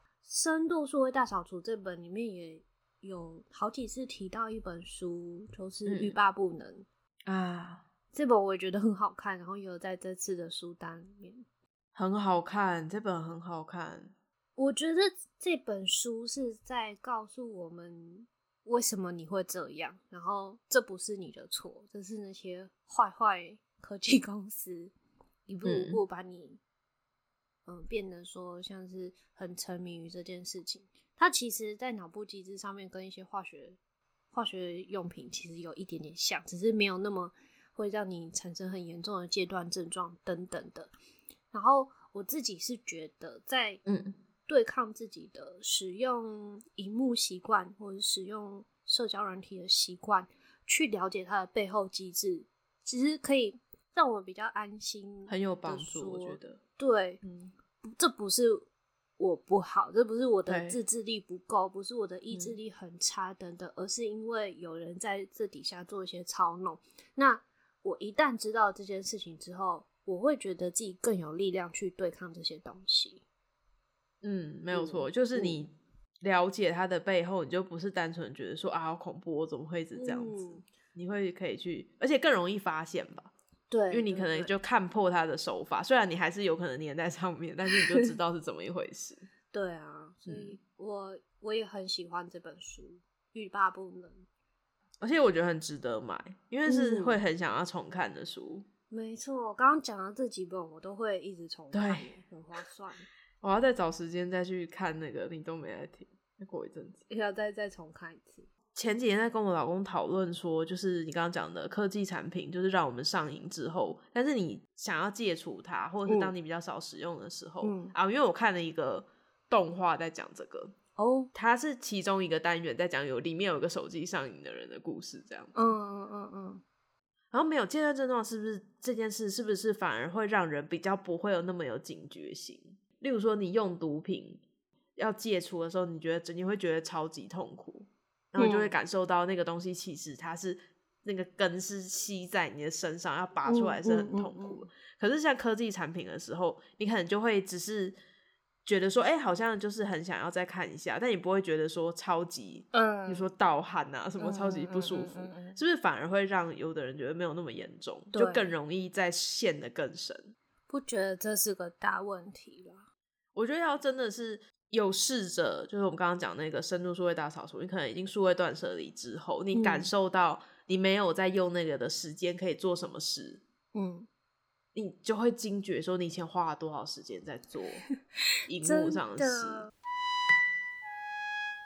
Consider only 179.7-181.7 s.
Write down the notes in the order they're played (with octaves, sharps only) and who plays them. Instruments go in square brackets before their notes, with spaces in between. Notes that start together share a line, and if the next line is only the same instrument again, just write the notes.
[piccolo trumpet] B5
[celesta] B6
[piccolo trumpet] G#5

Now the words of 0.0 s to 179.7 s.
《深度数位大扫除》这本里面也。有好几次提到一本书，就是《欲罢不能》嗯、啊，这本我也觉得很好看，然后有在这次的书单里面，很好看，这本很好看。我觉得这本书是在告诉我们为什么你会这样，然后这不是你的错，这是那些坏坏科技公司一步一步把你。嗯，变得说像是很沉迷于这件事情。它其实，在脑部机制上面跟一些化学化学用品其实有一点点像，只是没有那么会让你产生很严重的戒断症状等等的。然后我自己是觉得，在嗯对抗自己的使用荧幕习惯或者使用社交软体的习惯，去了解它的背后机制，其实可以让我比较安心，很有帮助。我觉得。对，嗯，这不是我不好，这不是我的自制力不够，不是我的意志力很差等等，嗯，而是因为有人在这底下做一些操弄。那我一旦知道这件事情之后，我会觉得自己更有力量去对抗这些东西。嗯，没有错，嗯，就是你了解它的背后，你就不是单纯觉得说啊，好恐怖，我怎么会一直这样子？嗯，你会可以去，而且更容易发现吧。对，因为你可能就看破他的手法，虽然你还是有可能粘在上面，但是你就知道是怎么一回事。对啊，所以我我也很喜欢这本书，欲罢不能。而且我觉得很值得买，因为是会很想要重看的书。嗯、没错，刚刚讲的这几本我都会一直重看，很划算。我要再找时间再去看那个，你都没来听，再过一阵子要再再重看一次。前几天在跟我老公讨论说，就是你刚刚讲的科技产品，就是让我们上瘾之后，但是你想要戒除它，或者是当你比较少使用的时候，嗯、啊，因为我看了一个动画在讲这个，哦，它是其中一个单元在讲有里面有一个手机上瘾的人的故事，这样子，嗯嗯嗯嗯，然后没有戒断症状，是不是这件事是不是反而会让人比较不会有那么有警觉性？例如说，你用毒品要戒除的时候，你觉得你会觉得超级痛苦。然后就会感受到那个东西，其实它是那个根是吸在你的身上，要拔出来是很痛苦的。可是像科技产品的时候，你可能就会只是觉得说，哎，好像就是很想要再看一下，但你不会觉得说超级，嗯，比如说盗汗啊什么超级不舒服，是不是反而会让有的人觉得没有那么严重，就更容易再陷得更深？不觉得这是个大问题了？我觉得要真的是。有试着，就是我们刚刚讲那个深度数位大扫除，你可能已经数位断舍离之后，你感受到你没有在用那个的时间可以做什么事，嗯，你就会惊觉说你以前花了多少时间在做荧幕上的事，